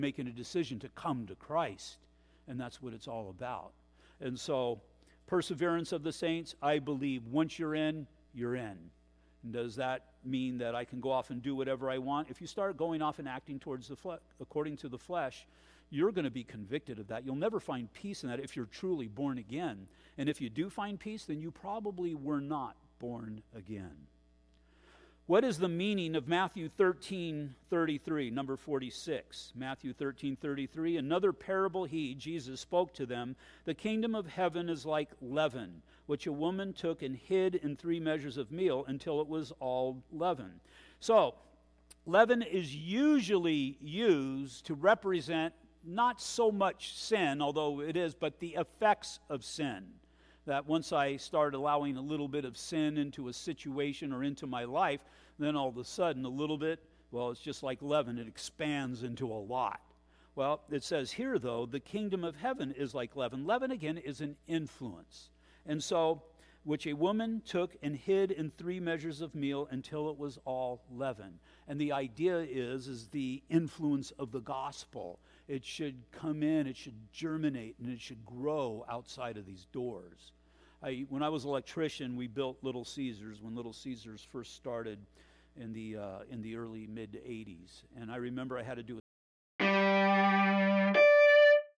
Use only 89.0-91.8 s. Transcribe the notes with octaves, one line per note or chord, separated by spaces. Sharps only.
G3
D5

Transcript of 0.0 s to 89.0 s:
making a decision to come to Christ. And that's what it's all about. And so perseverance of the saints, I believe once you're in, you're in. And does that mean that I can go off and do whatever I want? If you start going off and acting towards the fle- according to the flesh, you're going to be convicted of that. You'll never find peace in that if you're truly born again. And if you do find peace, then you probably were not born again. What is the meaning of Matthew 13 33, number 46? Matthew 13 33, another parable he, Jesus, spoke to them. The kingdom of heaven is like leaven, which a woman took and hid in three measures of meal until it was all leaven. So, leaven is usually used to represent not so much sin, although it is, but the effects of sin that once I start allowing a little bit of sin into a situation or into my life, then all of a sudden a little bit, well, it's just like leaven, it expands into a lot. Well, it says here, though, the kingdom of heaven is like leaven. Leaven, again, is an influence. And so, which a woman took and hid in three measures of meal until it was all leaven. And the idea is, is the influence of the gospel. It should come in, it should germinate, and it should grow outside of these doors. I, when I was an electrician, we built Little Caesars when Little Caesars first started in the, uh, in the early mid 80s. And I remember I had to do